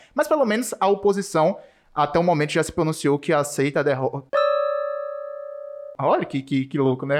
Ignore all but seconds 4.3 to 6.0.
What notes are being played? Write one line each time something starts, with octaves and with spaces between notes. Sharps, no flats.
C#5 D5 D#6 E6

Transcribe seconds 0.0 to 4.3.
Mas, pelo menos, a oposição até o momento já se pronunciou que aceita a derrota.